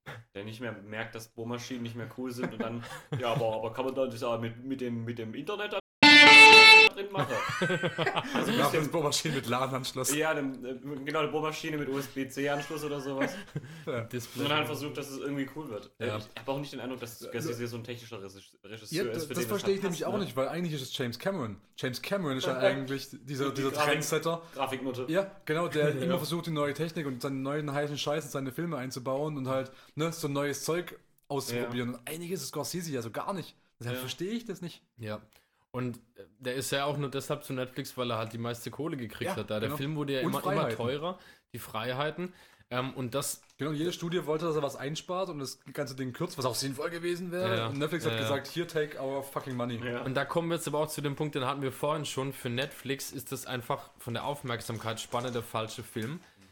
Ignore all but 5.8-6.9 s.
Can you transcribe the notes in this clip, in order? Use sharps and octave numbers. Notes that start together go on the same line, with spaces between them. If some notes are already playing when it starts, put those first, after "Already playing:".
D4
A4
A4